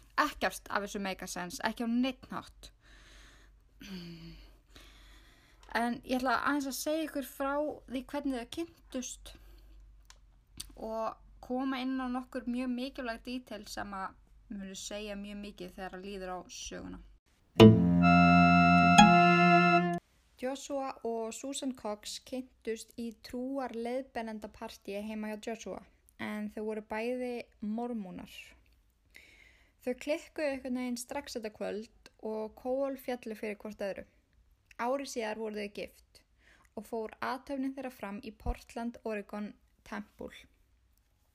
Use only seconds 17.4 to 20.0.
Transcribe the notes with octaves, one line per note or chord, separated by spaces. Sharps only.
F2 A2
F5 E6
F3 F4 G#5